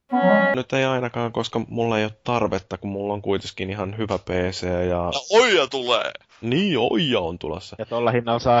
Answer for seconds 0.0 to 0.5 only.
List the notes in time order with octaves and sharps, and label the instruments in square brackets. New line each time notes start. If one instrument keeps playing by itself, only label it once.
[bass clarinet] B3 [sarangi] C#4
[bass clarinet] F#3
G#3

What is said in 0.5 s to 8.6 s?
nyt ei ainakaan, koska mulla ei ole tarvetta, kun mulla on kuitenkin ihan hyvä PC ja... Ja oija tulee! Niin, oija on tulossa. Ja tuolla hinnalla saa